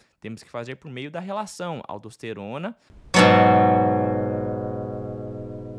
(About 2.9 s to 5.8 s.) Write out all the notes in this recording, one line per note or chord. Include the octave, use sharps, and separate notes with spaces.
G#2 B2 F#3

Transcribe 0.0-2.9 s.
Temos que fazer por meio da relação aldosterona